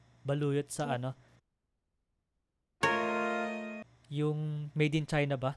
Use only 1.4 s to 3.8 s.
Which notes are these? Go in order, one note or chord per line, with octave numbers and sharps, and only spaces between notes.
A3 F4 A#4 C#5 D#5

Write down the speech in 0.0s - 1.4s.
Baluyot sa ano,